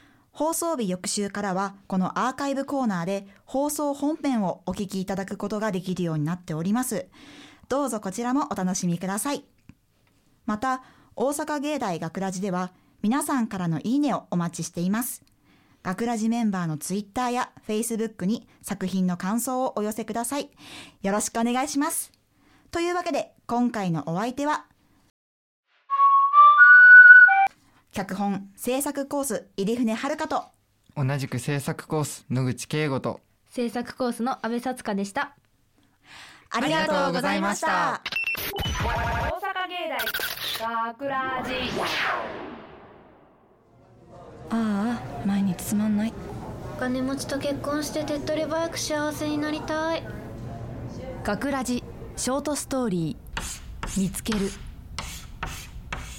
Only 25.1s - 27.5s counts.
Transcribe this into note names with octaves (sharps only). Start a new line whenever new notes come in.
C#6
D6
F#6
G5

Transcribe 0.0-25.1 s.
放送日翌週からはこのアーカイブコーナーで放送本編をお聞きいただくことができるようになっております。どうぞこちらもお楽しみください。また大阪芸大学ラジでは皆さんからのいいねをお待ちしています。学ラジメンバーのツイッターやフェイスブックに作品の感想をお寄せください。よろしくお願いします。というわけで、今回のお相手は、